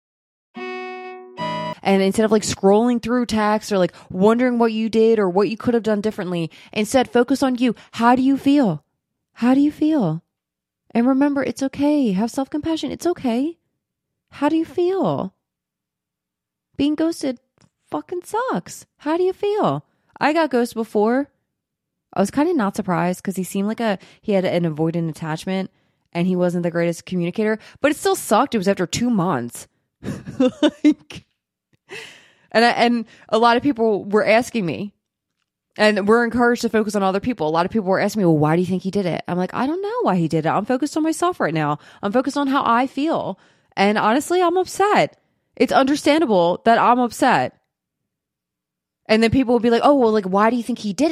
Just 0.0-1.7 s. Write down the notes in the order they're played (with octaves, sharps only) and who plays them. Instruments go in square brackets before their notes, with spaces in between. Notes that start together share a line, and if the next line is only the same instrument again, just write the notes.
[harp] B3 [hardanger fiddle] F#4
[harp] A2 E3 D#5 [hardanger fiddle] D4 B5